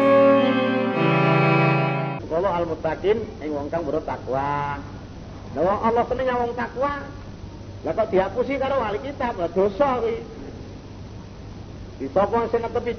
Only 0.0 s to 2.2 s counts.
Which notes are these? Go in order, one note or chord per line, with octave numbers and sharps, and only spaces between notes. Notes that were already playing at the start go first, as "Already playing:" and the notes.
Already playing: A#2 G3 C#4
C4
C#3 E3 G3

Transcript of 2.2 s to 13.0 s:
sekolah al muttaqin ing wong kang bertakwa. Lah wong Allah seneng wong takwa. Lah kok dihapusi karo wali kitab, dosa kuwi. Di sapa sing netepi